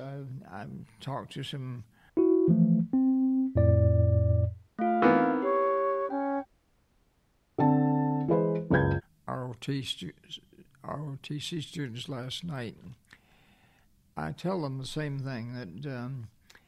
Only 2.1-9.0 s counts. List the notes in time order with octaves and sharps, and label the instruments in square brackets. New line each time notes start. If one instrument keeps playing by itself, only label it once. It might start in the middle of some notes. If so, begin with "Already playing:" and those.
[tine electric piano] E4 F#4
E3 F3 A3
C4
F2 A2 D5
[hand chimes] A3 F4 [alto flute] F5
[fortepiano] E3 B3 [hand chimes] C4 D#4 A#4
[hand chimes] G4 [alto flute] C#5
[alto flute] C#4 [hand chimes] G5
[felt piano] D3 C4 A5
E3 G#3 B4 C5
F#1 C#2 G#4 B4 G6 G#6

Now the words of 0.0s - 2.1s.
I, I've talked to some